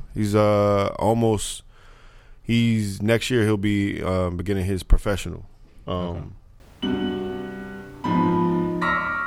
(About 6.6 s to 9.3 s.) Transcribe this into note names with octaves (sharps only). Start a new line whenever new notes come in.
G2 C3 F#4 F#7
G#2 F3 B3 D#4 B5
C#6 D6 E6 F6 A#6 B6